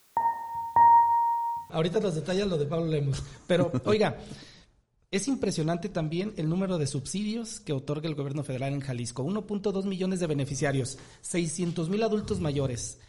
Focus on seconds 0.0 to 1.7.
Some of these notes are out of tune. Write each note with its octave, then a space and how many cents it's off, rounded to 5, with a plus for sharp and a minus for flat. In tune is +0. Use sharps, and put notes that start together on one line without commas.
A#5 -15
A#5 +5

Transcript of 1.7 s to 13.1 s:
Ahorita nos detalla lo de Pablo Lemos. Pero, oiga, es impresionante también el número de subsidios que otorga el gobierno federal en Jalisco. 1.2 millones de beneficiarios, 600 mil adultos mayores.